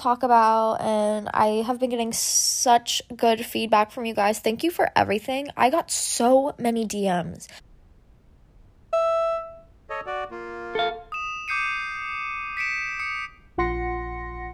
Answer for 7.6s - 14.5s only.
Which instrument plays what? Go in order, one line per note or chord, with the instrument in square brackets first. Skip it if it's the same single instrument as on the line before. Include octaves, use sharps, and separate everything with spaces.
[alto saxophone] E5
[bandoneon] A4 C#5 D#5
F#4 D5
A#3 F4
[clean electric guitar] A4 F5
[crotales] D#6 E7
D6 D#6 G6 C7 C#7 D#7
B6 C#7 D7 E7
D#6 C#7
[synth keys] A#1 F4 F#5 C6 A#6 C#7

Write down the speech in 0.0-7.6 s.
talk about and I have been getting such good feedback from you guys. Thank you for everything. I got so many DMs